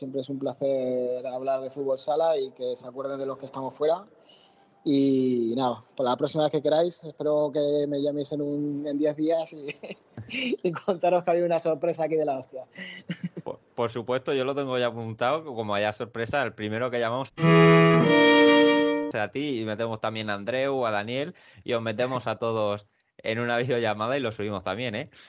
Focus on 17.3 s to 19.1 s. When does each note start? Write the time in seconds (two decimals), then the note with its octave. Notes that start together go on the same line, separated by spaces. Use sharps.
17.40 E3 G#4
18.02 D4 A#4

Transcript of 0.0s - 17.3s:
Siempre es un placer hablar de fútbol sala y que se acuerden de los que estamos fuera. Y nada, para la próxima vez que queráis, espero que me llaméis en un- en 10 días y, y contaros que hay una sorpresa aquí de la hostia. Por, por supuesto, yo lo tengo ya apuntado, como haya sorpresa, el primero que llamamos